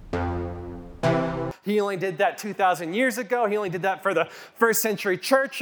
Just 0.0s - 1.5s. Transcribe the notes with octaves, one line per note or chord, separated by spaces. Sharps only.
F2
C3 E3